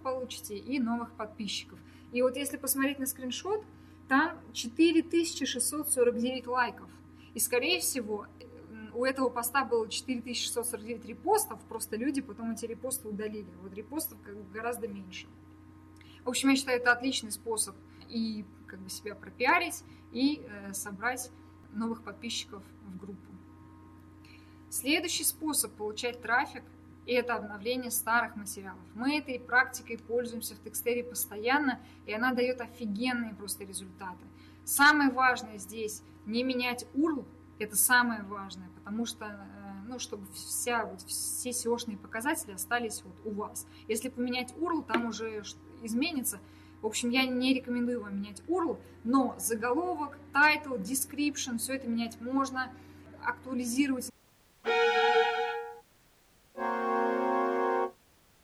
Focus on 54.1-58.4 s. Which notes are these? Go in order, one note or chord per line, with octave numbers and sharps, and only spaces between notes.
A#4 F#5 G#5
A#3 C4 F#4 C5 C#5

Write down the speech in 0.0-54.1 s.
получите, и новых подписчиков. И вот если посмотреть на скриншот, там 4649 лайков. И, скорее всего, у этого поста было 4649 репостов, просто люди потом эти репосты удалили. Вот репостов как гораздо меньше. В общем, я считаю, это отличный способ и как бы себя пропиарить, и э, собрать новых подписчиков в группу. Следующий способ получать трафик– это обновление старых материалов. Мы этой практикой пользуемся в текстере постоянно, и она дает офигенные просто результаты. Самое важное здесь– не менять URL, это самое важное, потому что, э, ну, чтобы вся, вот, все SEO-шные показатели остались вот у вас. Если поменять URL, там уже изменится. В общем, я не рекомендую вам менять URL, но заголовок, title, description, все это менять можно– актуализировать